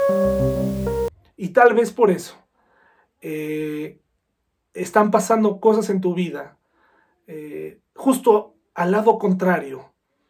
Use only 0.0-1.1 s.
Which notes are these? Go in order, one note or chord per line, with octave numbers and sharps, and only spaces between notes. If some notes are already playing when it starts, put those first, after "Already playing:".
Already playing: C#5
G3
C2
C3
G3
C2
A#4